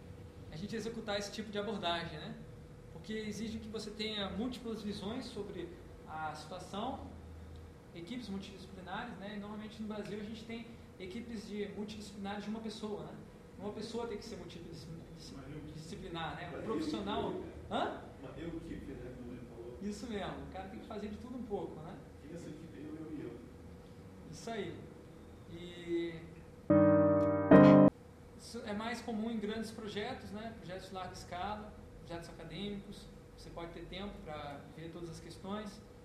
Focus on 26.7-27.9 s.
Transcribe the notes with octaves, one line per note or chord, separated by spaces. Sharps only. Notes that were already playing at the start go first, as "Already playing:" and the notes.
Already playing: G2 D#3 G3 D#4
D3 G3 C4 D#5